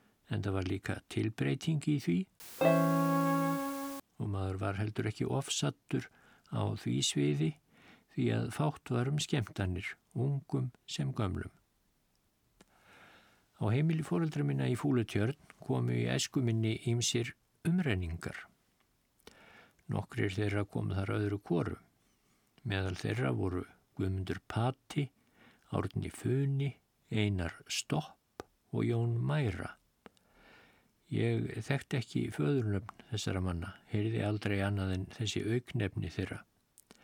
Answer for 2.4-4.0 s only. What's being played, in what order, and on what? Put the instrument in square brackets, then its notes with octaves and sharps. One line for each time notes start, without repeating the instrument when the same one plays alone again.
[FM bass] E3 [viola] C#4 [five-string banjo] C5 E5